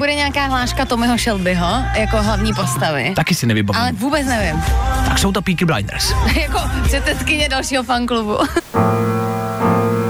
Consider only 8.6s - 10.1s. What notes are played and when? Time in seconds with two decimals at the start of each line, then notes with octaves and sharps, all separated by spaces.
8.74 A2 F3 A#3
9.60 A2 F3 A#3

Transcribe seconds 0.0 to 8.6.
bude nějaká hláška Tommyho Shelbyho jako hlavní postavy. Taky si nevybavím. Ale vůbec nevím. Tak jsou to Peaky Blinders. jako předsedkyně dalšího fanklubu.